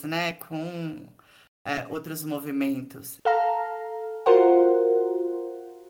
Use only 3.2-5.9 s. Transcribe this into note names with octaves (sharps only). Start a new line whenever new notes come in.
A4 F5 A#5
F4 F#4 A#4 C5 F#5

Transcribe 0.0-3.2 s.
né, com é, outros movimentos.